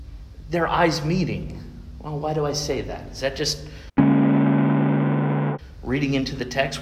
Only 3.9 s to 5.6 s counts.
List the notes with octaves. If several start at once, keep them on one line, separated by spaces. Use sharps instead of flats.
D3 G#3 A#3 C#4